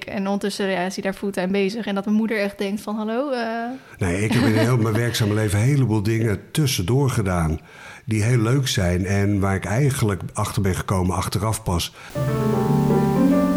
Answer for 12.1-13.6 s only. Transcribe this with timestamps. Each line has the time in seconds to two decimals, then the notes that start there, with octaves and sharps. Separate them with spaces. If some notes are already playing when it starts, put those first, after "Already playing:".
12.15 D2 C3 E3 D4
12.28 A3
12.40 G#3
12.53 G3
12.66 D#2 D3 F#3 B3
12.90 G3
13.15 F#3 A#3 C4 C#4
13.31 D4